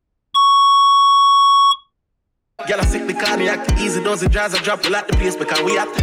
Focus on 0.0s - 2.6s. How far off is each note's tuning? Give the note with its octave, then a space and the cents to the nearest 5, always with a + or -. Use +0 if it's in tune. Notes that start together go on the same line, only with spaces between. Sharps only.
C#6 +5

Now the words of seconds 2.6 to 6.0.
Gyal a sick the cognac. Easy dozen jars a drop. We like the place because we at.